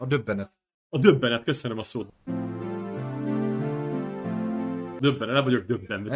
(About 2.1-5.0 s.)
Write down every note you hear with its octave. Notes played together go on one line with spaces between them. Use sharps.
A2 F3 C4
G3 F4 A4
C3 A3 D4
C3 A3 D4 G4
D3 A3 F4 A4
G3 C4 A4
A2 F3 A3 C4 F4
F3 C4 A4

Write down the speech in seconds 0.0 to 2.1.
A döbbenet. A döbbenet, köszönöm a szót.